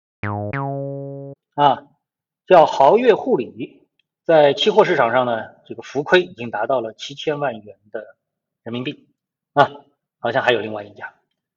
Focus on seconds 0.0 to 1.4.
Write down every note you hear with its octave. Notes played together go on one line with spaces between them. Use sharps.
G#2
C#3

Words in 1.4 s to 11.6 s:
啊，叫豪悦护理，在期货市场上呢，这个浮亏已经达到了七千万元的人民币啊。好像还有另外一家，